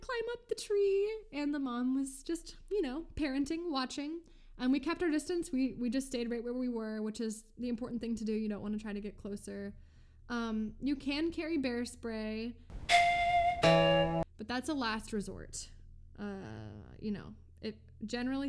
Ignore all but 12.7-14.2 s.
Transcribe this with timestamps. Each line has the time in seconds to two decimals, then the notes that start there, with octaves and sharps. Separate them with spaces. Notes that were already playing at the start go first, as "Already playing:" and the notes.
12.90 F5
13.63 E3 C#5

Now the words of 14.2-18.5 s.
but that's a last resort. Uh, you know, it generally